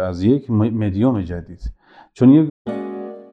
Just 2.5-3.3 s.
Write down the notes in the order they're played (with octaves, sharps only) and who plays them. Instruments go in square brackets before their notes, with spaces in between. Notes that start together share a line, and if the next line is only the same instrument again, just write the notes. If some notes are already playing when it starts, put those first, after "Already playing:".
[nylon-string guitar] G#3 C#4 F#5 [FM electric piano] A#3 D5 [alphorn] F#4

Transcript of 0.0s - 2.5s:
از یک مدیوم جدید. چون یک